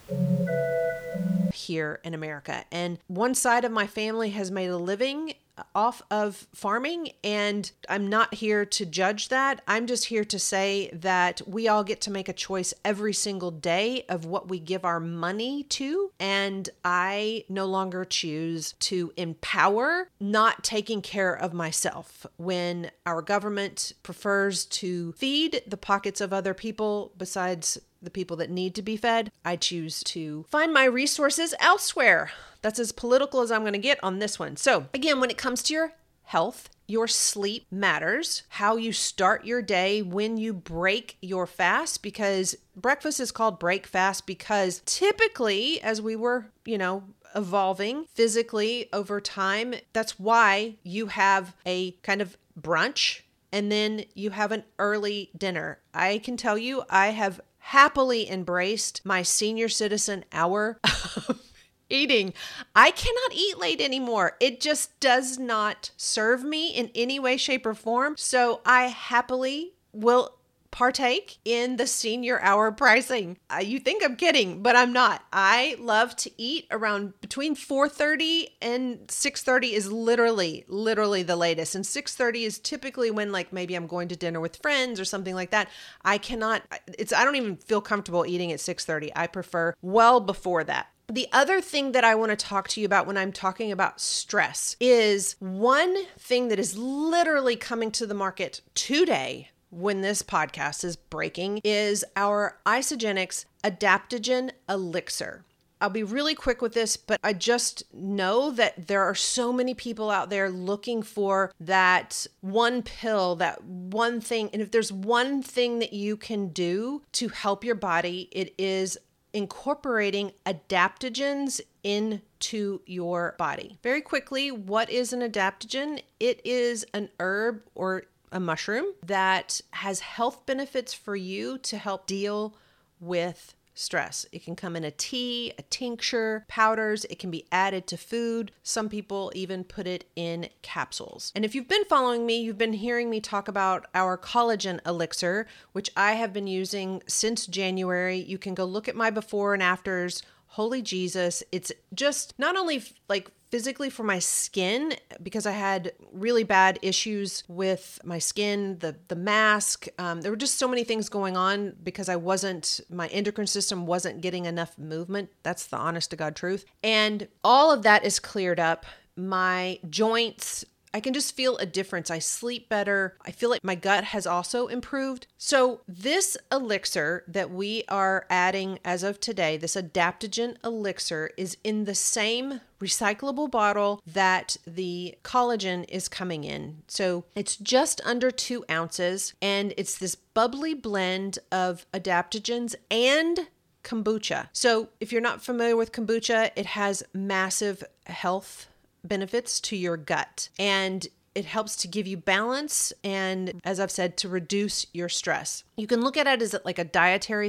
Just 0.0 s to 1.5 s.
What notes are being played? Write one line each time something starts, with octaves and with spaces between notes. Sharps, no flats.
C#3 F3 F#3
B4 E5
F3 G3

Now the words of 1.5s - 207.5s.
here in America. And one side of my family has made a living off of farming and I'm not here to judge that. I'm just here to say that we all get to make a choice every single day of what we give our money to and I no longer choose to empower not taking care of myself when our government prefers to feed the pockets of other people besides the people that need to be fed, I choose to find my resources elsewhere. That's as political as I'm going to get on this one. So, again, when it comes to your health, your sleep matters, how you start your day, when you break your fast, because breakfast is called break fast because typically, as we were, you know, evolving physically over time, that's why you have a kind of brunch and then you have an early dinner. I can tell you, I have happily embraced my senior citizen hour eating. I cannot eat late anymore. It just does not serve me in any way, shape, or form. So I happily will partake in the senior hour pricing. Uh, you think I'm kidding, but I'm not. I love to eat around between 4:30 and 6:30 is literally literally the latest. And 6:30 is typically when like maybe I'm going to dinner with friends or something like that. I cannot it's I don't even feel comfortable eating at 6:30. I prefer well before that. The other thing that I want to talk to you about when I'm talking about stress is one thing that is literally coming to the market today when this podcast is breaking is our Isagenix adaptogen elixir. I'll be really quick with this, but I just know that there are so many people out there looking for that one pill, that one thing. And if there's one thing that you can do to help your body, it is incorporating adaptogens into your body. Very quickly, what is an adaptogen? It is an herb or a mushroom that has health benefits for you to help deal with stress. It can come in a tea, a tincture, powders. It can be added to food. Some people even put it in capsules. And if you've been following me, you've been hearing me talk about our collagen elixir, which I have been using since January. You can go look at my before and afters. Holy Jesus, it's just not only like physically for my skin because I had really bad issues with my skin, the the mask. Um, there were just so many things going on because I wasn't my endocrine system wasn't getting enough movement. That's the honest to god truth. And all of that is cleared up. My joints I can just feel a difference. I sleep better. I feel like my gut has also improved. So, this elixir that we are adding as of today, this adaptogen elixir, is in the same recyclable bottle that the collagen is coming in. So, it's just under two ounces, and it's this bubbly blend of adaptogens and kombucha. So, if you're not familiar with kombucha, it has massive health benefits to your gut. And it helps to give you balance and, as I've said, to reduce your stress. You can look at it as like a dietary